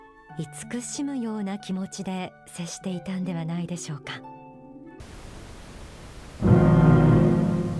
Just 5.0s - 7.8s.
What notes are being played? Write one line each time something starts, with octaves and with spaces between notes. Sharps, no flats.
G#1 B2 D#3 F3